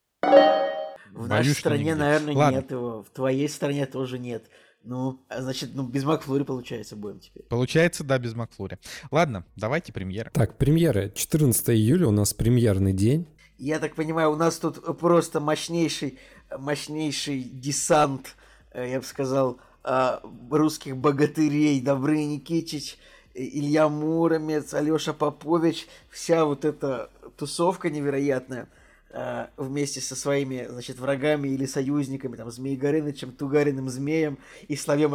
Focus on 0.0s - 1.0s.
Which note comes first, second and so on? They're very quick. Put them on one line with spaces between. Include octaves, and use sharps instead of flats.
F#5 G5 C#5 D#5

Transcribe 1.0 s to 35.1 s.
в Боюсь, нашей стране, наверное, Ладно. нет его, в твоей стране тоже нет. Ну, а значит, ну, без Макфлури получается будем теперь. Получается, да, без Макфлури. Ладно, давайте премьеры. Так, премьеры. 14 июля у нас премьерный день. Я так понимаю, у нас тут просто мощнейший, мощнейший десант, э, я бы сказал, э, русских богатырей. Добрый Никитич, Илья Муромец, Алёша Попович, вся вот эта тусовка невероятная э, вместе со своими, значит, врагами или союзниками, там, Змей Горынычем, Тугариным Змеем и Славем